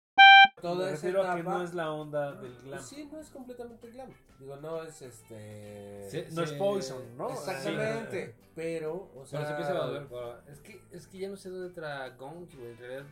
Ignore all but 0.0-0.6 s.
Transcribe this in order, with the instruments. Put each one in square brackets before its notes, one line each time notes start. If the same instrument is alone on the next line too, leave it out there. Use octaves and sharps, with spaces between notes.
[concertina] G5